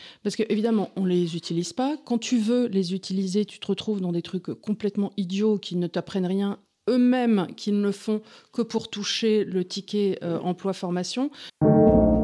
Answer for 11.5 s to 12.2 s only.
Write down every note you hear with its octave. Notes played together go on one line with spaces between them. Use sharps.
D#3 F#3 A3
A#1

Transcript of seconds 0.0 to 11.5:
Parce que évidemment, on les utilise pas. Quand tu veux les utiliser, tu te retrouves dans des trucs complètement idiots qui ne t'apprennent rien eux-mêmes qui ne le font que pour toucher le ticket euh, emploi formation.